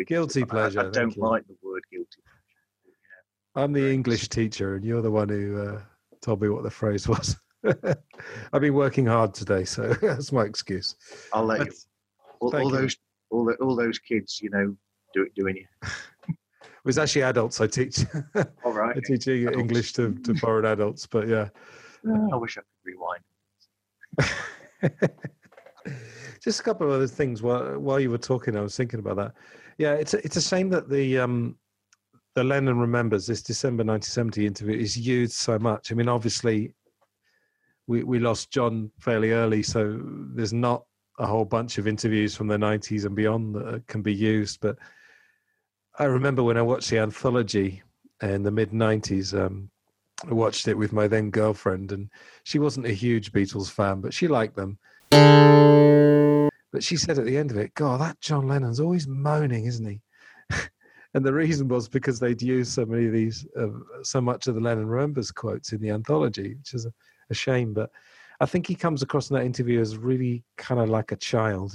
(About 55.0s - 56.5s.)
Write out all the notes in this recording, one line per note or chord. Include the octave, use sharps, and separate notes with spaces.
D3 G#4